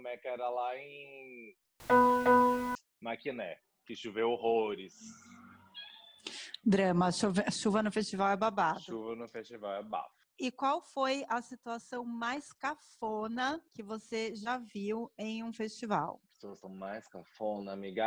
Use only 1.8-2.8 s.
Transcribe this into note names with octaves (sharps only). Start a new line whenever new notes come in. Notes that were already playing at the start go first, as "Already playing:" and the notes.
B3
B3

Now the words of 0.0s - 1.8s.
Meca era lá em